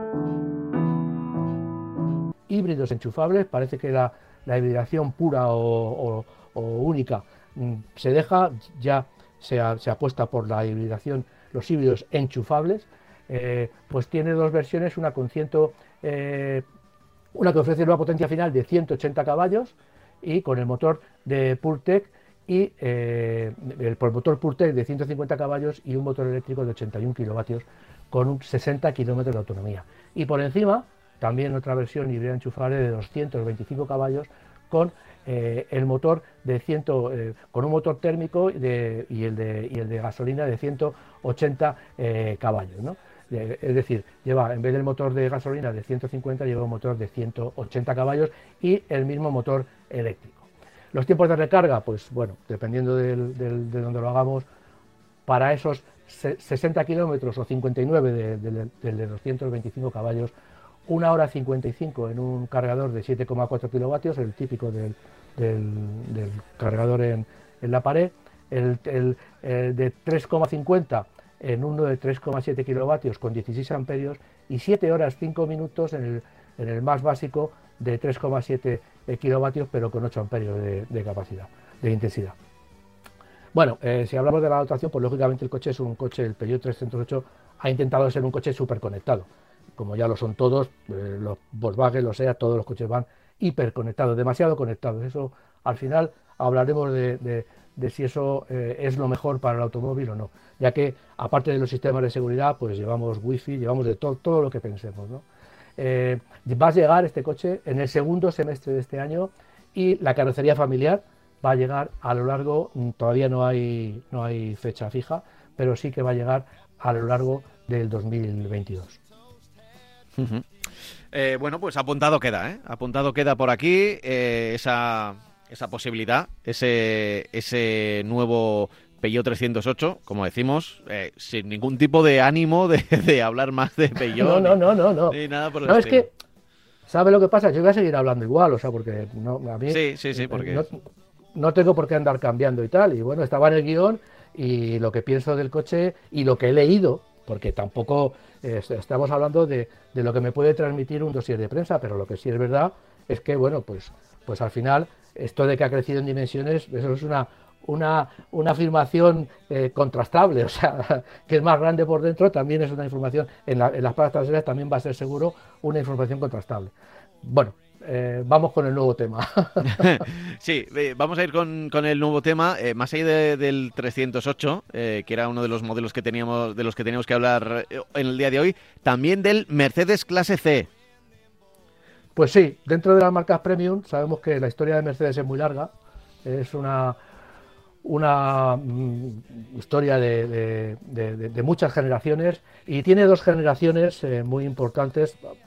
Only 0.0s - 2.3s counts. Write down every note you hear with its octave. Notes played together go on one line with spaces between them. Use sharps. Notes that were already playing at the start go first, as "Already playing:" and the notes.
Already playing: A3
E2 D3
E2 C#3 E3 B3
A2 E3
E2 C#3 E3